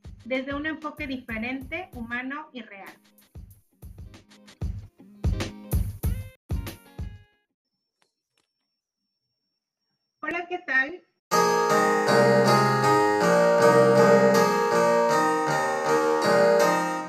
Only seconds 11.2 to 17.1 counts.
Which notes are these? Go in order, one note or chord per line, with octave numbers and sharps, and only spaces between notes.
F3 A#3 G#4 D#5
D#3 G#3 C4
C2 A#2 G#3 F4
C3 G#3 F4 G#4
G#2 G#3 D#4
A#1 A#2 F3 A#3
C2 A#2 A#3 D#4
C2 A#2 F3 G#3
F3 A#3 G#4 C5
A#2 F3 A#3
D#3 C4 D#4
D#2 D#3 C4
D#2 D#3 A#3
A#1 A#2 G#3 F4
F3 C4 D#4 C5